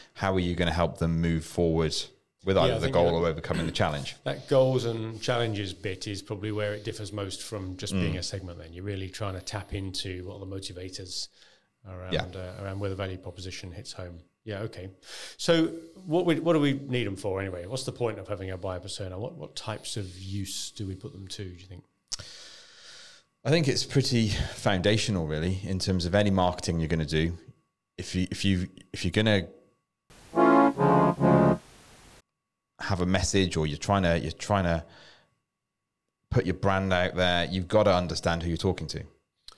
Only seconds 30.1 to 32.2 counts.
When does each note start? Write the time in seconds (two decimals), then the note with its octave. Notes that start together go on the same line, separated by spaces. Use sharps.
30.34 E3 A3 C#4 F4
30.75 D2 C#3 F3 G#3
31.18 D2 C#3 F3 G#3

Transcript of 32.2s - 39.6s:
have a message or you're trying to you're trying to put your brand out there, you've got to understand who you're talking to.